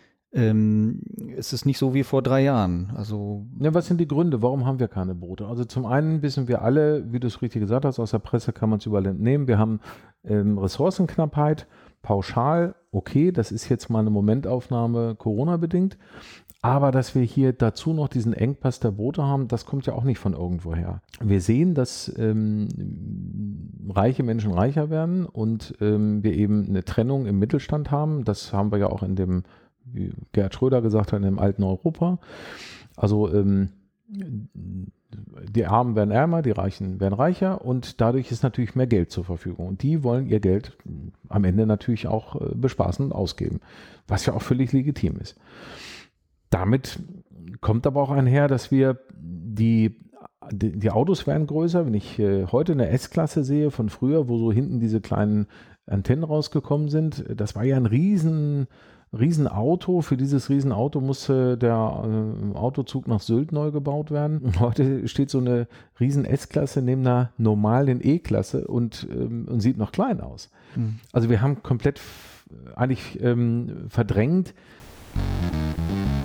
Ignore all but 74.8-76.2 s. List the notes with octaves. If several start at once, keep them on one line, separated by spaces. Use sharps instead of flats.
F#1
F2
D#2
E2
G2
C#2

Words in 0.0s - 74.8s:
ähm, es ist nicht so wie vor drei Jahren. Also ja, was sind die Gründe? Warum haben wir keine Boote? Also zum einen wissen wir alle, wie du es richtig gesagt hast, aus der Presse kann man es überall entnehmen. Wir haben ähm, Ressourcenknappheit, pauschal, okay, das ist jetzt mal eine Momentaufnahme Corona-bedingt. Aber dass wir hier dazu noch diesen Engpass der Boote haben, das kommt ja auch nicht von irgendwoher. Wir sehen, dass ähm, reiche Menschen reicher werden und ähm, wir eben eine Trennung im Mittelstand haben. Das haben wir ja auch in dem wie Gerhard Schröder gesagt hat, im alten Europa. Also ähm, die Armen werden ärmer, die Reichen werden reicher und dadurch ist natürlich mehr Geld zur Verfügung. Und die wollen ihr Geld am Ende natürlich auch äh, bespaßen und ausgeben, was ja auch völlig legitim ist. Damit kommt aber auch einher, dass wir die, die, die Autos werden größer. Wenn ich äh, heute eine S-Klasse sehe von früher, wo so hinten diese kleinen Antennen rausgekommen sind, das war ja ein riesen Riesenauto. Für dieses Riesenauto musste der äh, Autozug nach Sylt neu gebaut werden. Und heute steht so eine riesen S-Klasse neben einer normalen E-Klasse und, ähm, und sieht noch klein aus. Mhm. Also wir haben komplett eigentlich ähm, verdrängt,